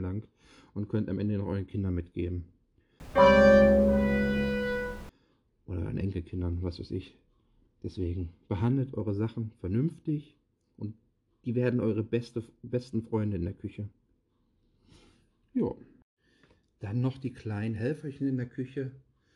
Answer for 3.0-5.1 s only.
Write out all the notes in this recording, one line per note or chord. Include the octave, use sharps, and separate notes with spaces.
C#2 G3 C4 C#5 D5 G5
B4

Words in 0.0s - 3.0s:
lang und könnt am Ende noch euren Kindern mitgeben.